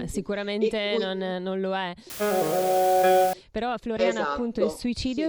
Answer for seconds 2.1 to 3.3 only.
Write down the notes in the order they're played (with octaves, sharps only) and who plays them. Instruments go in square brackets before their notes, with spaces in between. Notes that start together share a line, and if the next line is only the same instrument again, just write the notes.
[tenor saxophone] G#3
F#3
D#3
F#3
F#3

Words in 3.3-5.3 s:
Però Floriana esatto, appunto il suicidio sì.